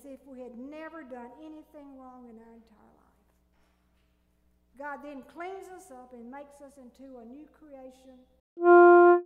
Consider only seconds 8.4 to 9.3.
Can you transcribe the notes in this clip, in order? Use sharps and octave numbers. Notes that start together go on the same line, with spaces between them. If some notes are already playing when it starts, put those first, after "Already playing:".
F4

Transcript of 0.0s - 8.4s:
if we had never done anything wrong in our entire life. God then cleans us up and makes us into a new creation